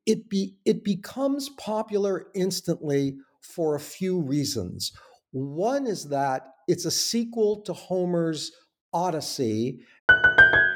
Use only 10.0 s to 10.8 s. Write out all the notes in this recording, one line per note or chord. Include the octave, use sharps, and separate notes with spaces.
F#6
F#6
G6
G#6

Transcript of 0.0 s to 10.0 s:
it, be, it becomes popular instantly for a few reasons. One is that it's a sequel to Homer's Odyssey,